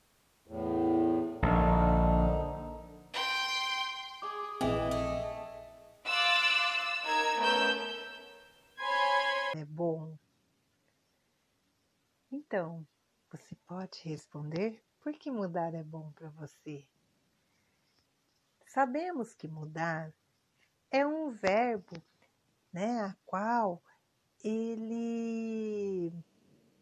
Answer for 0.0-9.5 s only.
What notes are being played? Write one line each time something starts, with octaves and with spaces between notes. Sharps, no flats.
E2 A2
A#1 D3 D#4
G5 C6
G#4 D6
A#1 E3 C4 G#4 D#5 E5 G5
A3
F5 C6 D6 E6 F#6 A6
E6
D#4 A#4 A#5 E6 G#6
A3 B3 C#4 A#4 E6 G6
C5 C#5 G#5 B5 C6 G#6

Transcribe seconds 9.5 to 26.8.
é bom? Então, você pode responder por que mudar é bom para você? Sabemos que mudar é um verbo, né, a qual ele